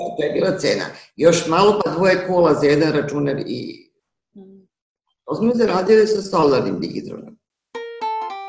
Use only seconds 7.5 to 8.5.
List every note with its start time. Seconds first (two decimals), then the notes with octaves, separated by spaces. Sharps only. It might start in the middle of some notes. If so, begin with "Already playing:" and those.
7.75 A#4
8.01 A4
8.21 F4
8.30 G4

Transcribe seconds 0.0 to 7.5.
to je bila cena. Još malo pa dvoje kola za jedan računar i To smo zaradili sa solarnim digitronom.